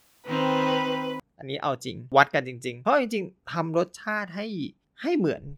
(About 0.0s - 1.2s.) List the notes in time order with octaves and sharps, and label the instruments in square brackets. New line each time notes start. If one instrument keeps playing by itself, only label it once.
[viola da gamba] D#3 C4 [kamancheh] B4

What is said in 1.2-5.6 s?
อันนี้เอาจริง วัดกันจริง ๆ เพราะจริงๆทำรสชาติให้ให้เหมือน